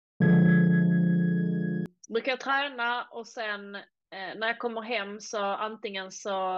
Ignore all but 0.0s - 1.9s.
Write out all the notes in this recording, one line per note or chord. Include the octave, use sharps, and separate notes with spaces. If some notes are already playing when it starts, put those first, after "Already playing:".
D3 F3 G#3 G#6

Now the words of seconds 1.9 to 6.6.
brukar jag träna och sen eh, när jag kommer hem så antingen så